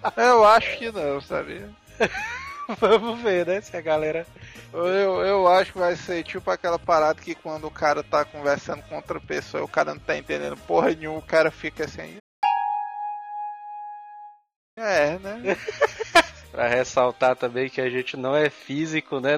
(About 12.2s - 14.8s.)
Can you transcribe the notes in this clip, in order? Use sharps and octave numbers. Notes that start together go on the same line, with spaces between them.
G5 G#5 A#5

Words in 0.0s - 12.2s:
Eu acho que não, sabia? Vamos ver, né, se a galera. Eu, eu acho que vai ser tipo aquela parada que quando o cara tá conversando com outra pessoa e o cara não tá entendendo porra nenhuma, o cara fica assim,